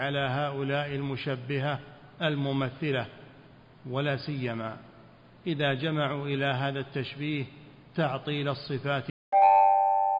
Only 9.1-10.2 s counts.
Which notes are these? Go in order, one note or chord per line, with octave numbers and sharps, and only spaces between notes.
D5 G5
A5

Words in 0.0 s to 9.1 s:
على هؤلاء المشبهة الممثلة ولا سيما إذا جمعوا إلى هذا التشبيه تعطيل الصفات